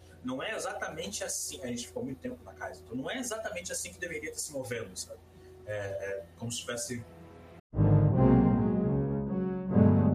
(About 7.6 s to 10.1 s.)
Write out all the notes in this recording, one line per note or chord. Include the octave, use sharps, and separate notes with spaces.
G#1 D3 D#3 F3
B1 C3 F#3 G#3 A#3 C4
A2 F#3 G#3
C#2 C#3
F#3
G2 B2 D3 F#3 G#3 A3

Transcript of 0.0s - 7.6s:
não é exatamente assim. A gente ficou muito tempo na casa, então não é exatamente assim que deveria estar se movendo, sabe? É, é como se tivesse